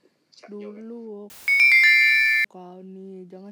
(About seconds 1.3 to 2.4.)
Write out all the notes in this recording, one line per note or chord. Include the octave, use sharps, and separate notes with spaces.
C#7
D7
C7
A6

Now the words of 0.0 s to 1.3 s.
Caknya kan. dulu